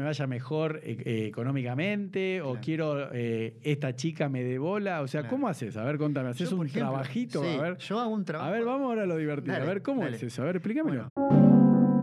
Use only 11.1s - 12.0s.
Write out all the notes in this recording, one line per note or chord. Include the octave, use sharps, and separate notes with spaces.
C#4
D3 G3 A#3 C4 D4
B3
B3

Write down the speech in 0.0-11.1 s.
vaya mejor eh, eh, económicamente o quiero eh, esta chica me dé bola? O sea, Claro. ¿cómo haces? A ver, contame, ¿haces Yo, un ejemplo, trabajito? sí, a ver. yo hago un trabajo. A ver, vamos ahora a lo divertido. Dale, a ver, ¿cómo dale. es eso? A ver, explícamelo.